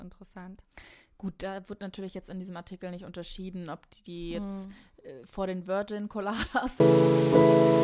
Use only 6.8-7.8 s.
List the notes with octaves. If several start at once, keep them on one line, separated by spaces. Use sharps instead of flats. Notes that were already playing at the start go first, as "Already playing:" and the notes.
Already playing: C#3 E3 A3 E4 B4
C#3 E3 A3 E4 B4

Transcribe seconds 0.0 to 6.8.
interessant. Gut, da wird natürlich jetzt in diesem Artikel nicht unterschieden, ob die, die jetzt Hm. äh, vor den Virgin Coladas